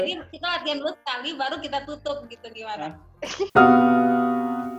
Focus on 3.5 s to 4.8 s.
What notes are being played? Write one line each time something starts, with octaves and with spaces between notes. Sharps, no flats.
C3 B3 F#4 F5 D#6 F6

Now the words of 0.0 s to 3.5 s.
Jadi kita latihan dulu sekali, baru kita tutup gitu gimana?